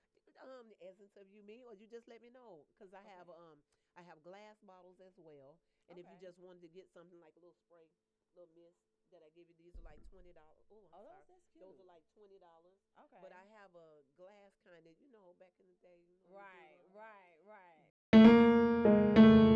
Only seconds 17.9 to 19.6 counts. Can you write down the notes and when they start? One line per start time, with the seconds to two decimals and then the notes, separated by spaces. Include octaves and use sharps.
18.13 A3
18.24 A#3
18.85 G#3
19.16 A3